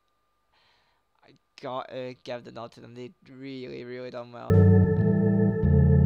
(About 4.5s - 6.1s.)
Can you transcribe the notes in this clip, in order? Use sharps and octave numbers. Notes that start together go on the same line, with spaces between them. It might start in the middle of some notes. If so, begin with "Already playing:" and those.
Already playing: G2 D#3 F#3 A4
A2 E3 G3
E2 C#3 F3 G#3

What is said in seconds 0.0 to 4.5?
gotta give the nod to them. They really, really done well.